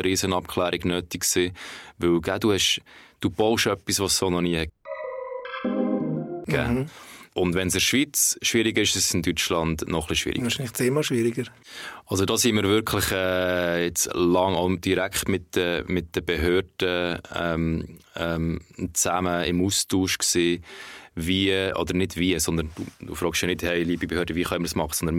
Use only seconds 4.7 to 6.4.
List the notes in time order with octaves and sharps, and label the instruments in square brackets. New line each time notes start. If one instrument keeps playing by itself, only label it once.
[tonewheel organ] C#5 D#5 B5
B4 C5
C6 D6 E6 G6 G#6
G#3 B3 C4 D#4 G4 C5
D#3 A#3 C4
F4